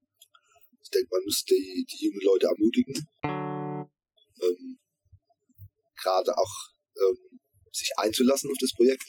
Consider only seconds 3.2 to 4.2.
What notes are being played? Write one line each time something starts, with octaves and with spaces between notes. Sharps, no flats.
D3 F#3